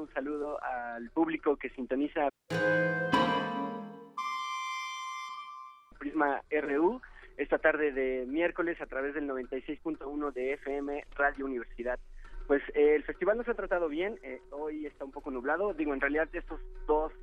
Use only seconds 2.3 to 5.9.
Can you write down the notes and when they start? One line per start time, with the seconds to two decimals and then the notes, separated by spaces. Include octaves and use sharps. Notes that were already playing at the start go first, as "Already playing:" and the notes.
2.50 G#2 E3 B3 B4 C5
3.13 G#3 A#3 C#4 A4 B5
4.18 C6 D6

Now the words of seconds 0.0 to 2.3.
un saludo al público que sintoniza